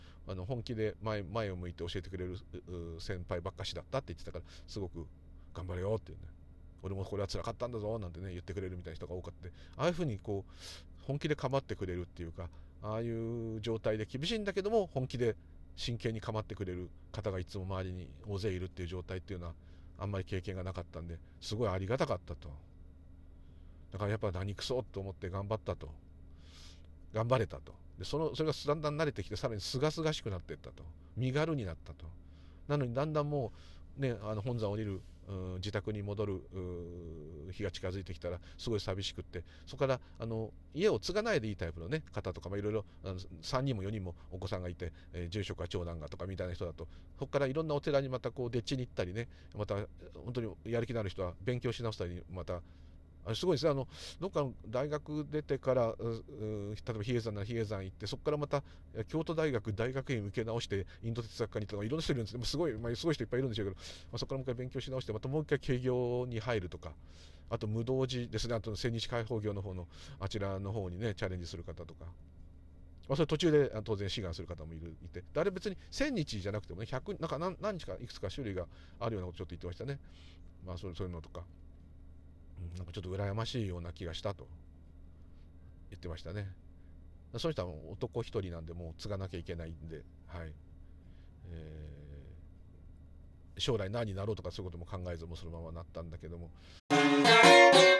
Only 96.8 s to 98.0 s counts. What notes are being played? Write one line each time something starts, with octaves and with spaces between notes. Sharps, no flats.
C#3
A3 A#3
C#4 F4 A#4
C4 F#4